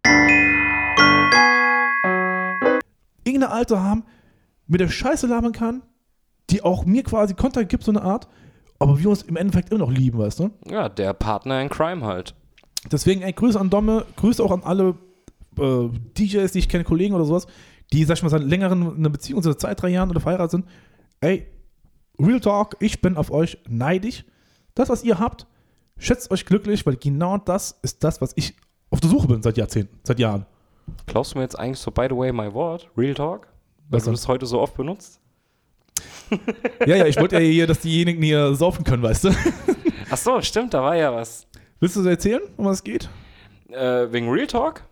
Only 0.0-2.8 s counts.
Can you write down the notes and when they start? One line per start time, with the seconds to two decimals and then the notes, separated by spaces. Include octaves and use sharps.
0.05 D2 G2 A6 B6 C7
0.29 D#7
0.97 G1 D3 C#6 F6 B6
1.32 B3 G#5 G#6 C7
2.04 F#3
2.62 C4 D#4 B4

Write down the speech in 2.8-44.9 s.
irgendeine Alte haben, mit der Scheiße labern kann, die auch mir quasi Kontakt gibt, so eine Art, aber wir uns im Endeffekt immer noch lieben, weißt du? Ja, der Partner in Crime halt. Deswegen, ey, Grüße an Domme, Grüße auch an alle äh, DJs, die ich kenne, Kollegen oder sowas, die, sag ich mal, seit längeren eine Beziehung, seit zwei, drei Jahren oder verheiratet sind. Ey, Real Talk, ich bin auf euch neidisch. Das, was ihr habt, schätzt euch glücklich, weil genau das ist das, was ich auf der Suche bin seit Jahrzehnten, seit Jahren. Klaust du mir jetzt eigentlich so, by the way, my word? Real Talk? Weil Was du das heute so oft benutzt? Ja, ja, ich wollte ja hier, dass diejenigen hier saufen können, weißt du? Ach so, stimmt, da war ja was. Willst du erzählen, um was es geht? Äh, wegen Real Talk?